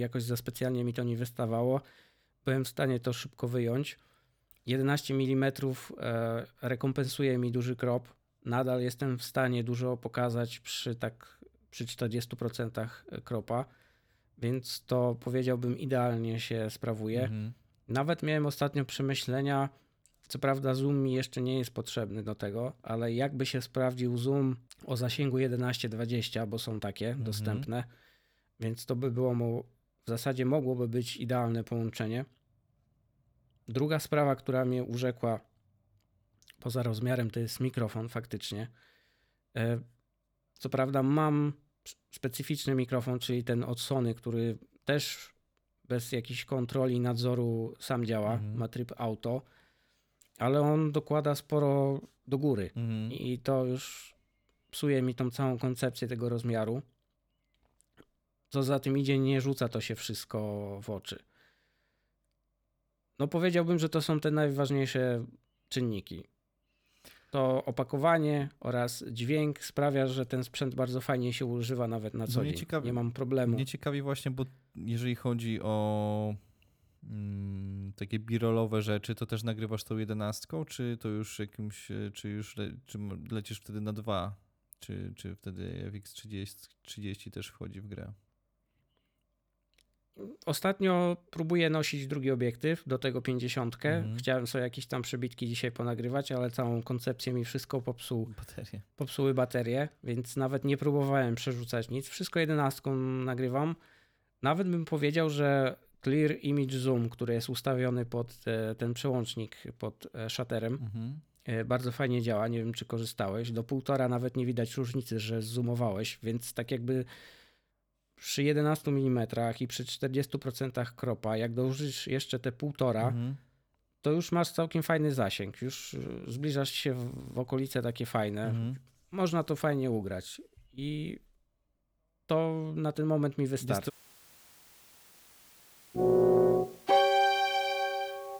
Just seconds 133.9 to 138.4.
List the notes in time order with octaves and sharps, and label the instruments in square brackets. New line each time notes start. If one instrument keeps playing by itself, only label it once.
[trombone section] A#1 B2 F#4
[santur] G4 C#5 [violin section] G5